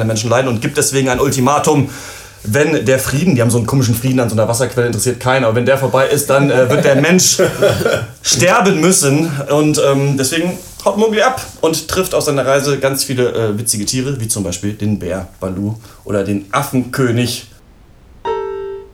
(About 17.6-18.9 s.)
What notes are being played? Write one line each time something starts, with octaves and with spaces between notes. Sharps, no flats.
G4 A4 A#5